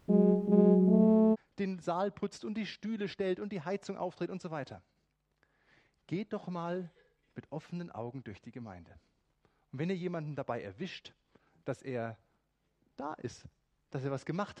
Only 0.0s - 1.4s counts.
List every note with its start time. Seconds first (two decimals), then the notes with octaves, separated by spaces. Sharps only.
0.08 F#3 G#3
0.48 F#3 G#3
0.88 A3